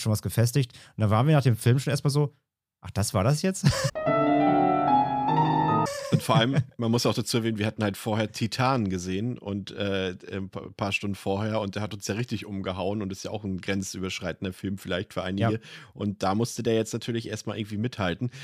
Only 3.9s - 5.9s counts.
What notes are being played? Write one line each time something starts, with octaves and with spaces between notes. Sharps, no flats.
D#5
D3 E5
F5
G5
F#3 F#5
C3 G#5
D#3 A5
A#5
A5
A2 D#6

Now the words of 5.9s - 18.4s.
Und vor allem, man muss auch dazu erwähnen, wir hatten halt vorher Titan gesehen und äh, ein paar Stunden vorher und der hat uns ja richtig umgehauen und ist ja auch ein grenzüberschreitender Film vielleicht für einige. Ja. Und da musste der jetzt natürlich erstmal irgendwie mithalten.